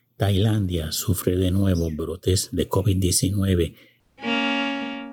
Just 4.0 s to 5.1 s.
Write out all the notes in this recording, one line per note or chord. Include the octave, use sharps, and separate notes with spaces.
A#3 C#4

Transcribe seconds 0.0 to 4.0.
Tailandia sufre de nuevo brotes de COVID-19